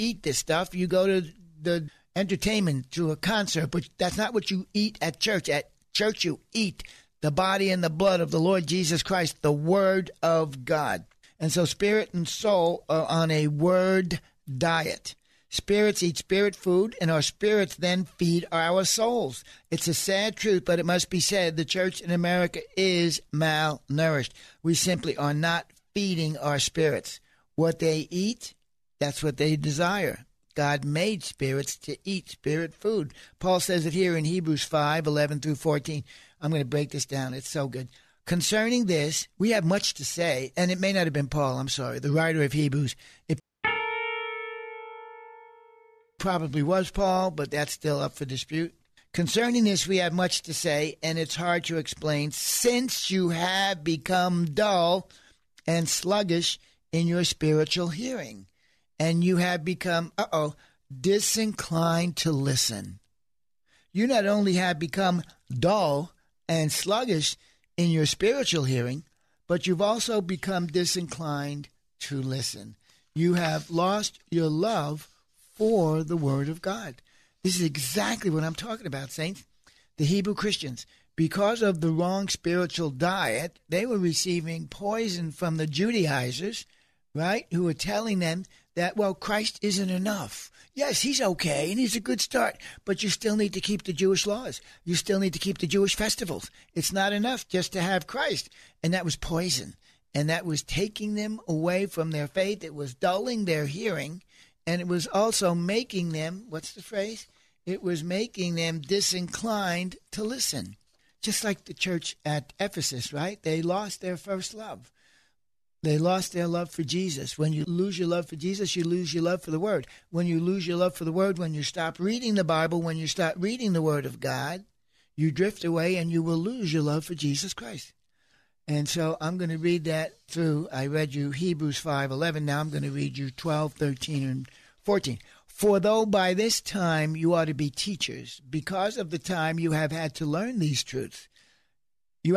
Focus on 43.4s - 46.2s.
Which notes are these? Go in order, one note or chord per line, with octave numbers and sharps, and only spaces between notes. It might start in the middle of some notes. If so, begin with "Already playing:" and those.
A4 A#4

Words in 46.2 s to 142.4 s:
probably was Paul, but that's still up for dispute. Concerning this, we have much to say, and it's hard to explain since you have become dull and sluggish in your spiritual hearing, and you have become, uh oh, disinclined to listen. You not only have become dull and sluggish in your spiritual hearing, but you've also become disinclined to listen. You have lost your love for the Word of God. This is exactly what I'm talking about, saints. The Hebrew Christians, because of the wrong spiritual diet, they were receiving poison from the Judaizers, right, who were telling them that, well, Christ isn't enough. Yes, he's okay and he's a good start, but you still need to keep the Jewish laws. You still need to keep the Jewish festivals. It's not enough just to have Christ. And that was poison. And that was taking them away from their faith. It was dulling their hearing. And it was also making them, what's the phrase? It was making them disinclined to listen. Just like the church at Ephesus, right? They lost their first love. They lost their love for Jesus. When you lose your love for Jesus, you lose your love for the Word. When you lose your love for the Word, when you stop reading the Bible, when you start reading the Word of God, you drift away and you will lose your love for Jesus Christ. And so I'm going to read that through. I read you Hebrews 5:11. Now I'm going to read you 12, 13, and 14. For though by this time you ought to be teachers, because of the time you have had to learn these truths, you